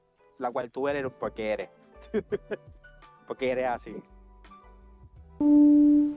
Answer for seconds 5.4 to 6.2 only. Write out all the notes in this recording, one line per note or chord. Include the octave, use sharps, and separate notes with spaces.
D4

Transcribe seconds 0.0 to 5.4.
la cual tú eres porque eres. porque eres así.